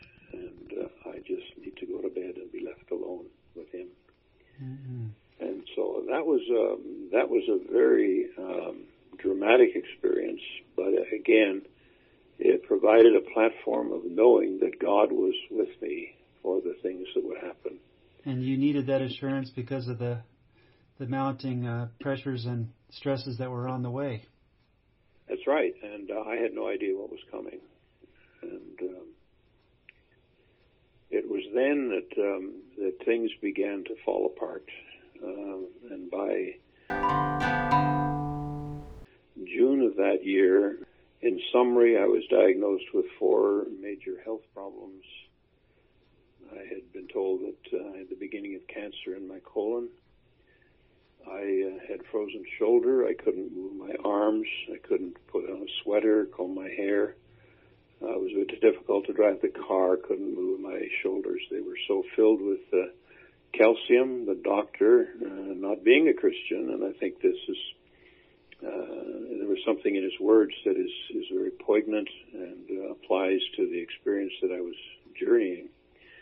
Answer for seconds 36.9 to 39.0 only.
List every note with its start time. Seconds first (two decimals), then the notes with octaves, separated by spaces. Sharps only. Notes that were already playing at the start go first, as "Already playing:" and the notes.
Already playing: F3 B3 D4 G4
37.03 B5
37.09 D3 C6
37.40 F3 B3 D4 G4
37.71 D3 B5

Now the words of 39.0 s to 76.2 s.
June of that year, in summary, I was diagnosed with four major health problems. I had been told that uh, I had the beginning of cancer in my colon. I uh, had frozen shoulder. I couldn't move my arms. I couldn't put on a sweater, comb my hair. Uh, it was a bit difficult to drive the car. Couldn't move my shoulders. They were so filled with uh, calcium. The doctor, uh, not being a Christian, and I think this is uh, there was something in his words that is is very poignant and uh, applies to the experience that I was journeying.